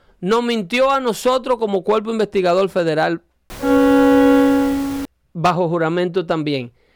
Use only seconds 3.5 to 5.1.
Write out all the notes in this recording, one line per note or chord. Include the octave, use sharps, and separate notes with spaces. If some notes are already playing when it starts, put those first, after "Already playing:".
C#4 B4